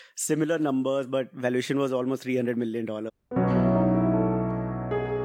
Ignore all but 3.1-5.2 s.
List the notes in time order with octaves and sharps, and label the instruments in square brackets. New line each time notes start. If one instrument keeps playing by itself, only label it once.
[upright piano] B3
[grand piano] B1 B2 F#3 [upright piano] C#4
[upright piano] E4
D#4
E4
A4
G#4